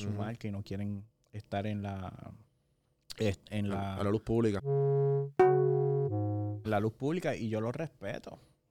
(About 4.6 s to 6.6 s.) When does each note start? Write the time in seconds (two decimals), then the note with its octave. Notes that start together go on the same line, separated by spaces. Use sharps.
4.61 C#3
5.40 C#3 F#4
6.09 G#2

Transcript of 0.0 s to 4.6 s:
su marca y no quieren estar en la en la, a la luz pública.